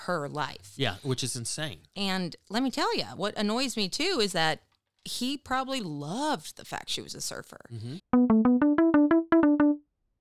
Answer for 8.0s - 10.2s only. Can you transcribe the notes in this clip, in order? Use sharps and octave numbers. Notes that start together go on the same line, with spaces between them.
B3
A3
B3
D4
E4
D4
E4
E4
D4
D4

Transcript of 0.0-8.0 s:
her life. Yeah, which is insane. And let me tell you, what annoys me too is that he probably loved the fact she was a surfer. Mm-hmm.